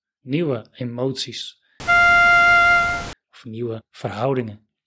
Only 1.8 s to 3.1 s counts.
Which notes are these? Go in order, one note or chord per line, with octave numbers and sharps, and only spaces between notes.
F5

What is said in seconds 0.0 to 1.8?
nieuwe emoties